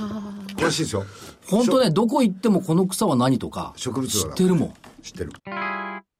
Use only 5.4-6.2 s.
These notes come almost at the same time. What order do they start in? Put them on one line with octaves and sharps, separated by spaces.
G3 F4 E4 G#4